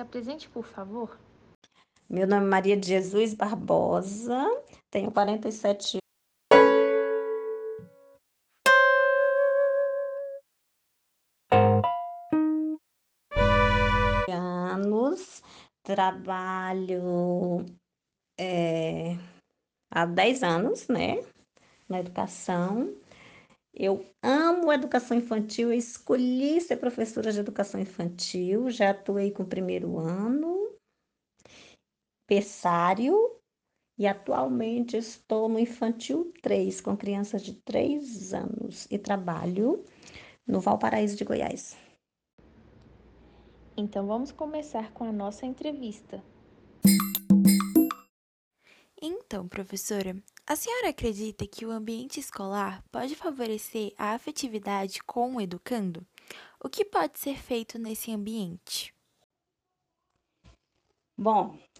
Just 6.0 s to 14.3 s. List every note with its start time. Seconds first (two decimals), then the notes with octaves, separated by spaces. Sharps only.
6.51 C#4 A4 B4 C#5
8.66 C5 C#5
11.52 G#2 A#4 C5 F#5 A#5
11.84 F5 B5
12.33 D#4
13.36 F1 G#2 B4 D5